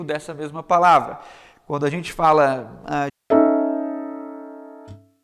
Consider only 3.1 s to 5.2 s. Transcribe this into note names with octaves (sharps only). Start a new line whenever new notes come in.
C#4 D#4 A4 E5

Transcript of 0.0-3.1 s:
dessa mesma palavra. Quando a gente fala uh,